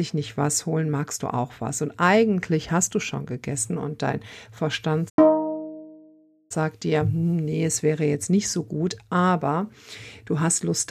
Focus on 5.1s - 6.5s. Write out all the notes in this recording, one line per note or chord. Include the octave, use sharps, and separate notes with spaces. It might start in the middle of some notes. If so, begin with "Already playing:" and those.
D#4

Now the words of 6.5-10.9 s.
sagt dir, hm, nee, es wäre jetzt nicht so gut, aber du hast Lust